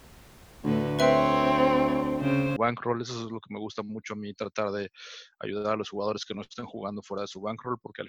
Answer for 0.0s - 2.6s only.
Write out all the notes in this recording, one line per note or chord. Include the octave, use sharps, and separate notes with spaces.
D2 A2 D3 B4
C4 B4 C#5 E5
C#3 C5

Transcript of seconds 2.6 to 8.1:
bankroll. Eso es lo que me gusta mucho a mí, tratar de ayudar a los jugadores que no estén jugando fuera de su bankroll, porque al